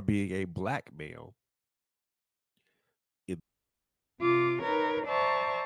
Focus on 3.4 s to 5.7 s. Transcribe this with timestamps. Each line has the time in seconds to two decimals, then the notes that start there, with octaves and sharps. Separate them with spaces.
4.20 C3 F4 D6
4.61 D#4 A#4 B4 C#5
5.06 C5 D5 E5 A5 A#5 C#6